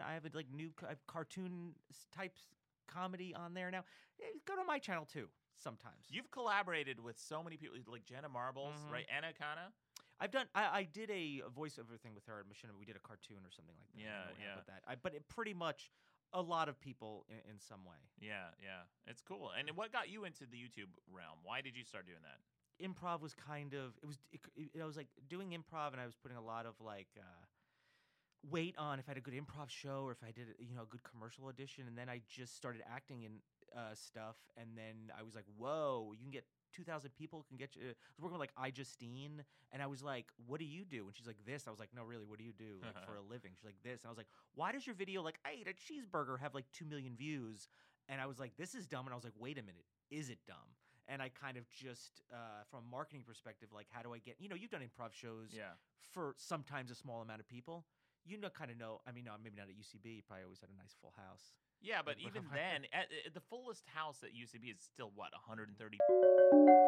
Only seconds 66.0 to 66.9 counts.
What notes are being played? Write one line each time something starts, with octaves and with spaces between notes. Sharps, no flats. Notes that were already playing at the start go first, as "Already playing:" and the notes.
Already playing: D5 F5
F#4
C#5
C#5
D4
C#5 F#5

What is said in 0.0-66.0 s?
I have a like new c- I have cartoon types comedy on there now. Eh, Go to my channel too. Sometimes You've collaborated with so many people, like Jenna Marbles, Mhm. right? Anna Akana. I've done. I, I did a voiceover thing with her at Machinima. We did a cartoon or something like that. Yeah, yeah. With that, I, but it pretty much a lot of people in, in some way. Yeah, yeah, it's cool. And what got you into the YouTube realm? Why did you start doing that? improv was kind of it was it, it, I was like doing improv and I was putting a lot of like uh, weight on if I had a good improv show or if I did you know a good commercial audition and then I just started acting in uh, stuff and then I was like whoa you can get 2000 people can get you I was working with like iJustine and I was like what do you do and she's like this I was like no really what do you do like for a living she's like this and I was like why does your video like I ate a cheeseburger have like 2 million views and I was like this is dumb and I was like wait a minute is it dumb and I kind of just, uh, from a marketing perspective, like how do I get? You know, you've done improv shows Yeah, for sometimes a small amount of people. You know, kind of know. I mean, no, maybe not at UCB. You probably always had a nice full house. Yeah, but even then, at, at the fullest house at UCB is still what 130